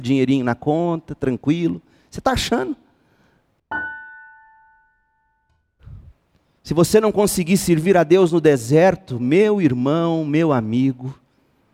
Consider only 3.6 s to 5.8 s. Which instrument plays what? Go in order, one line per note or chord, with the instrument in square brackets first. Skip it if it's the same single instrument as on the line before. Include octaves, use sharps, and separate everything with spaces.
[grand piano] A5 F#6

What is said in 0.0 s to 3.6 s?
dinheirinho na conta, tranquilo? Você está achando?